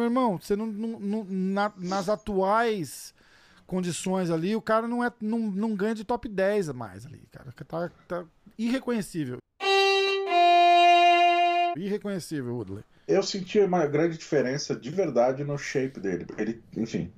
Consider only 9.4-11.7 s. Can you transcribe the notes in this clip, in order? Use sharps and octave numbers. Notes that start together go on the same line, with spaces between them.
G4 G5
F4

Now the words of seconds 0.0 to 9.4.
meu irmão, você não, não- não- na- nas atuais condições ali, o cara não, é, não, não ganha de top 10 a mais ali, cara. Tá, tá irreconhecível,